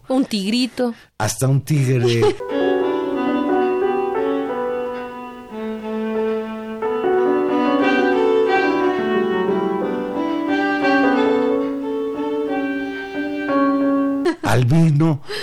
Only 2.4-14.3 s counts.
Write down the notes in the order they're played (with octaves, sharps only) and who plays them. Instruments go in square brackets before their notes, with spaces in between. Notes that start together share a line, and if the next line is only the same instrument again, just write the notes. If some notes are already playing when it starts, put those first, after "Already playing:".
Already playing: [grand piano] G4 B4
[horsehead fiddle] C#4 [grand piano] A4
[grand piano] F#4
G4
[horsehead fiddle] D4 [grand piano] E4
[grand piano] C#4
[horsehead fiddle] B3
[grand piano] D4
[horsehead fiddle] B3 [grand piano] F#4
[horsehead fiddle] B3 [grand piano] G4
[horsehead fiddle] C#4 [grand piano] A4
[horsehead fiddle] B3 [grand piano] B4
[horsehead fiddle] A3
A3
[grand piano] A4
[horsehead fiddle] B3 [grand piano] A4
[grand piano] F#4
[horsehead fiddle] B3
[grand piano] D4
[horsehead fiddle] B3 [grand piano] D4
[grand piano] C#4
[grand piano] B3 [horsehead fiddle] G4
[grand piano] F#4
[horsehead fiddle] A4
[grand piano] F#4 [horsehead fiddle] G4
[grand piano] E4
D4
E4
[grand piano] E4 [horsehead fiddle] F#4
[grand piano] A3
G3
F#3
[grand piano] G3 [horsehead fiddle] E4
[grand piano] B3 [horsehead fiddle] D4
[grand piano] D4 [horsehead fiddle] E4
[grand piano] D4 [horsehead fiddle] G4
[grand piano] C#4 [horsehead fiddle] G4
[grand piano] B3
[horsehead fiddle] A4
[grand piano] B3
C#4
[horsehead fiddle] A4
[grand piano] D4 [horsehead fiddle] A4
[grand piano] C#4 [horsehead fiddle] G4
[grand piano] D4
C#4
C#4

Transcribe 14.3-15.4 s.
albino.